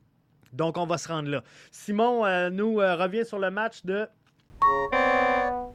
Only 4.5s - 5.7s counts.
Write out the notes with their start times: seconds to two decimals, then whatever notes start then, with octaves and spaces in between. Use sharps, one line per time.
4.62 C#3 A#5 C#6
4.92 B3 C4 C#5 D5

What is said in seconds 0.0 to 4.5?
Donc, on va se rendre là. Simon euh, nous revient sur le match de